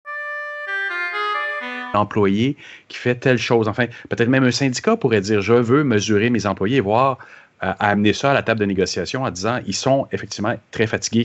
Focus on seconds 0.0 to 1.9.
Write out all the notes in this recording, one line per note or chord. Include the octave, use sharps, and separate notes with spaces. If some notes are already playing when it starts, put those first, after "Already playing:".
D5
G4
F4
G#4
D5
B3